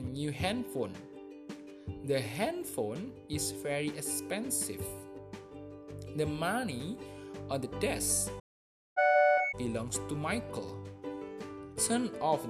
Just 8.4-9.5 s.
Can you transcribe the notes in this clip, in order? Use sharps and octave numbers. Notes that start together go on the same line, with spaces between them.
D5 F#5
D5
C#7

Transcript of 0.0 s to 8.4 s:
new handphone. The handphone is very expensive. The money on the desk